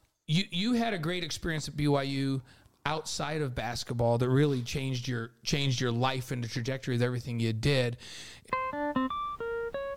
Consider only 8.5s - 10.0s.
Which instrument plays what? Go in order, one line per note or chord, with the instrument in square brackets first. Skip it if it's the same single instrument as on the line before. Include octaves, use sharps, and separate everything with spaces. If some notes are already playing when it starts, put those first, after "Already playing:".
[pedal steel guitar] C5
D4
C4
D6
A#4
C#5